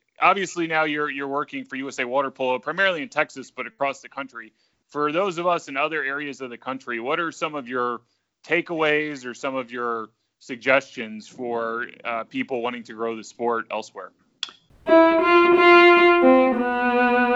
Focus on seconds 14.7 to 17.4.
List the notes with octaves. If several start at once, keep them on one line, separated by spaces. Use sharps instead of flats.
E4
F4
F4
C4
B3